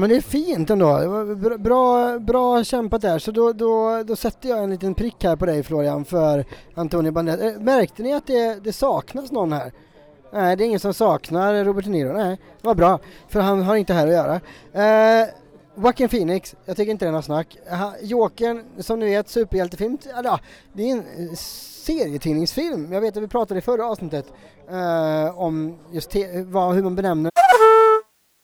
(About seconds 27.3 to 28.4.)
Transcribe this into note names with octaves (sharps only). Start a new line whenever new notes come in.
F5
G5
F#5
B4
A4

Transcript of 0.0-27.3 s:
men det är fint ändå. Det var bra- bra, kämpat där. Så då, då, då sätter jag en liten prick här på dig Florian för Antonio Banderas. Eh, märkte ni att det, det saknas någon här? Nej, det är ingen som saknar Robert De Niro. Nej, vad bra. För han har inte här att göra. Eh, Joaquin Phoenix, jag tycker inte det är något snack. Jokern, som ni vet, superhjältefilm. Eller ja, det är en eh, serietidningsfilm. Jag vet att vi pratade i förra avsnittet eh, om just te- vad, hur man benämner